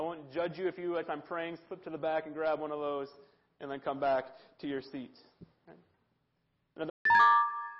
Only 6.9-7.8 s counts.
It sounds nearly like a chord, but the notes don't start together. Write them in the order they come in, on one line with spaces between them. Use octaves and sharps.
A6 A#5 G#6 D6